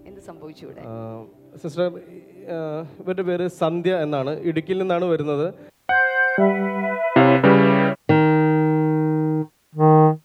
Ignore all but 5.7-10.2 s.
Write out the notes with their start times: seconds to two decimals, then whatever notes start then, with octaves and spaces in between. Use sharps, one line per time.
5.89 C5 F#5 G6
6.38 G3 B4 E5
7.16 C3 E4 C#5 F5
7.44 C#3 G3 E4 B4 C#5
8.09 D#3
9.75 D#3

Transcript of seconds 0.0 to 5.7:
എന്ത് സംഭവിച്ചു ഇവിടെ? സിസ്റ്റർ ഇവരുടെ പേര് സന്ധ്യ എന്നാണ്. ഇടുക്കിയിൽ നിന്നാണ് വരുന്നത്.